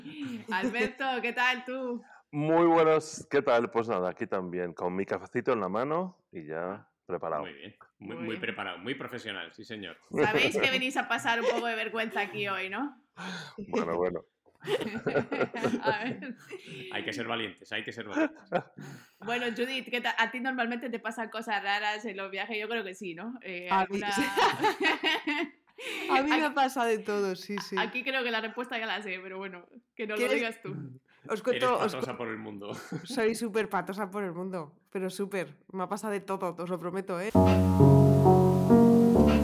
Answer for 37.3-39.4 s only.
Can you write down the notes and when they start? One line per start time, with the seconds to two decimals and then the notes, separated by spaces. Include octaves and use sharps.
37.35 F#2
37.80 C#3
38.25 F#3
38.70 A#3
39.15 D2